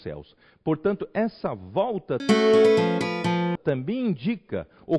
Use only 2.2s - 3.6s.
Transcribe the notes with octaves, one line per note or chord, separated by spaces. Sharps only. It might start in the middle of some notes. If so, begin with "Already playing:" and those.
Already playing: C#4
A3 F#4
C#4
B4
F3
F3 B4
F3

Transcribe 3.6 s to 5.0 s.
também indica o